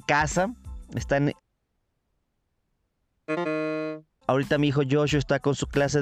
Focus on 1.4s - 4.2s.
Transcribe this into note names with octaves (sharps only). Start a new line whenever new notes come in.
D#3
F3
D#3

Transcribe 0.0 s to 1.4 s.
Casa. Están,